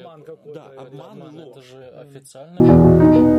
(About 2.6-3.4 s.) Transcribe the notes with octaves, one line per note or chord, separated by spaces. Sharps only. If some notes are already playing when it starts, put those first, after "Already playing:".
Already playing: B2 E3
E2
B2
D#4
B3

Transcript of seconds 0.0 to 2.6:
Обман какой-то. Да, обман, обман ложь. Это же официально.